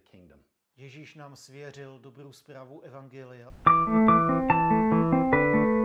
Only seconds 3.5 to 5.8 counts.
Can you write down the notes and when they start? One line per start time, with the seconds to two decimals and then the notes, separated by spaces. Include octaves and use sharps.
3.66 E3 D6
3.87 A3
4.08 E3 D6
4.29 C4
4.50 E3 A5
4.71 A3
4.92 E3
5.12 C4
5.33 D3 B4
5.54 A3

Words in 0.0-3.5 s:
kingdom. Ježíš nám svěřil dobrou zprávu Evangelia